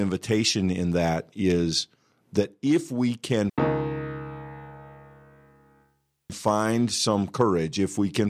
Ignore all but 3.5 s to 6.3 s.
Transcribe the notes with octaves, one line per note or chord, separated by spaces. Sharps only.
C#2 D#3